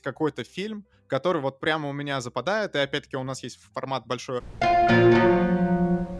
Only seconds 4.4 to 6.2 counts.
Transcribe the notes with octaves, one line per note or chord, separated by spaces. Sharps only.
F4 F5
A#2 F3 F4
F3 F#3